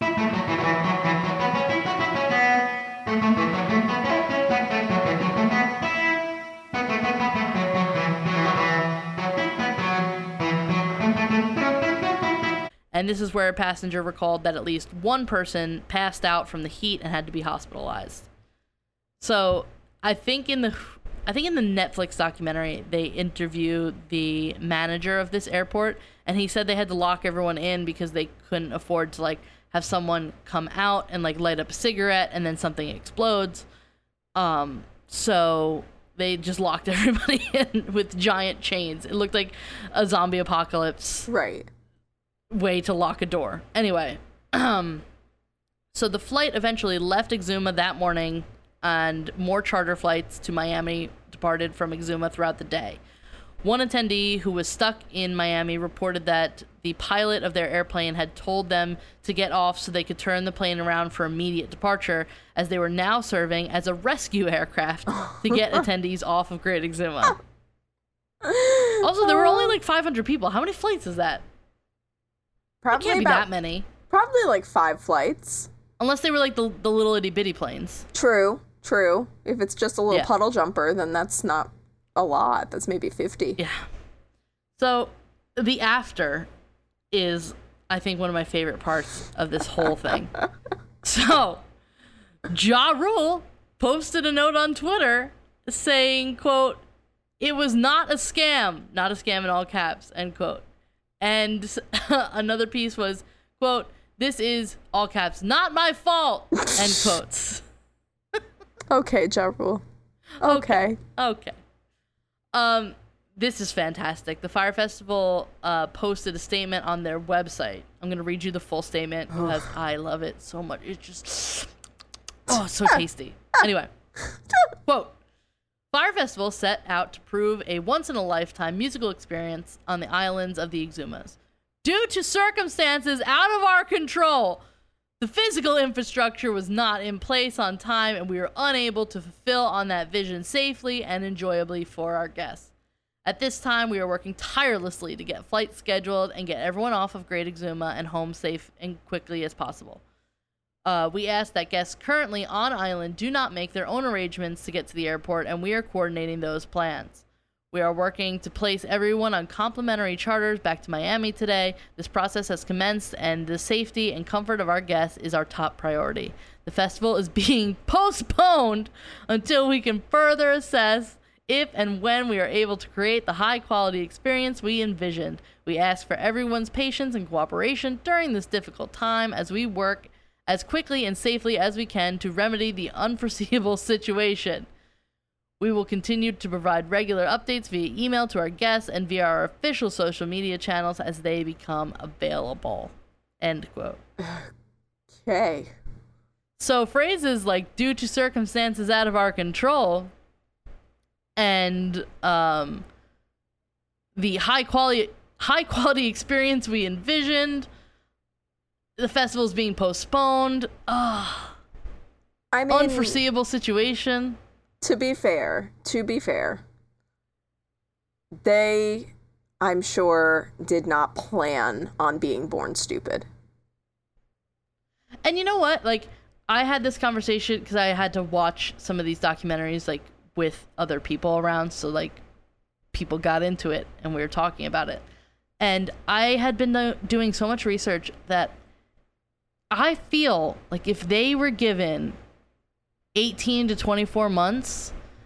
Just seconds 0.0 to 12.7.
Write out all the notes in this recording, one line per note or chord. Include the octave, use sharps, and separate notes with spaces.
E4
A3
F#3
E3
F#3
E3
F#3
E3
F#3
B3
C#4
E4
F#4
E4
C#4
B3
A3
A3
E3
F#3
A3
B3
C#4
E4
C#4
B3
A3
F#3
E3
F#3
A3
B3
E4
B3
A3
B3
B3
A3
F#3
F#3
E3
F#3
E3
F#3
E3
F#3
E4
B3
F#3
E3
F#3
A3
A3
A3
E4
C#4
E4
F#4
E4
E4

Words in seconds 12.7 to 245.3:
And this is where a passenger recalled that at least one person passed out from the heat and had to be hospitalized. So I think in the I think in the Netflix documentary they interview the manager of this airport and he said they had to lock everyone in because they couldn't afford to like have someone come out and like light up a cigarette and then something explodes. Um so they just locked everybody in with giant chains. It looked like a zombie apocalypse right. way to lock a door. Anyway, um, so the flight eventually left Exuma that morning, and more charter flights to Miami departed from Exuma throughout the day. One attendee who was stuck in Miami reported that the pilot of their airplane had told them to get off so they could turn the plane around for immediate departure, as they were now serving as a rescue aircraft to get attendees off of Great Exuma. Also, there were only like 500 people. How many flights is that? Probably Can't be about that many. probably like five flights. Unless they were like the, the little itty bitty planes. True, true. If it's just a little Yeah. puddle jumper, then that's not a lot. That's maybe 50. Yeah. So the after is, I think, one of my favorite parts of this whole thing. so Ja Rule posted a note on Twitter saying, quote, it was not a scam, not a scam in all caps, end quote. And another piece was, quote, this is all caps, not my fault, end quotes. Okay, Ja Rule. Okay. Okay. Um, this is fantastic. The Fyre Festival uh, posted a statement on their website. I'm gonna read you the full statement because I love it so much. It's just oh, so tasty. Anyway, quote: Fyre Festival set out to prove a once in a lifetime musical experience on the islands of the Exumas. Due to circumstances out of our control, the physical infrastructure was not in place on time, and we were unable to fulfill on that vision safely and enjoyably for our guests. At this time, we are working tirelessly to get flights scheduled and get everyone off of Great Exuma and home safe and quickly as possible. Uh, we ask that guests currently on island do not make their own arrangements to get to the airport, and we are coordinating those plans. We are working to place everyone on complimentary charters back to Miami today. This process has commenced, and the safety and comfort of our guests is our top priority. The festival is being postponed until we can further assess if and when we are able to create the high quality experience we envisioned. We ask for everyone's patience and cooperation during this difficult time as we work as quickly and safely as we can to remedy the unforeseeable situation. We will continue to provide regular updates via email to our guests and via our official social media channels as they become available. End quote. Okay. So phrases like due to circumstances out of our control and um the high quality high quality experience we envisioned the festival's being postponed ah I mean, unforeseeable situation to be fair, to be fair, they, I'm sure, did not plan on being born stupid. And you know what? Like, I had this conversation because I had to watch some of these documentaries, like, with other people around. So, like, people got into it and we were talking about it. And I had been do- doing so much research that I feel like if they were given 18 to 24 months,